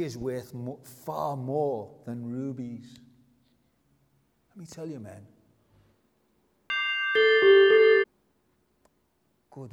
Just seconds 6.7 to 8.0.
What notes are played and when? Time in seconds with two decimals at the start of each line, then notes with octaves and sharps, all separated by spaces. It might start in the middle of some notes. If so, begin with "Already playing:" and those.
Already playing: D6 G6 C7 F7
7.15 A4 A6 C7 G7
7.42 G4
7.70 A4 A6 C7 G7